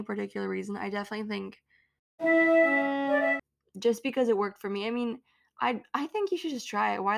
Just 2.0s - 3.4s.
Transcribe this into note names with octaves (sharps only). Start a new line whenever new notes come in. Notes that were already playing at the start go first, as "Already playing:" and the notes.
E4 E5
C#4
D5
E5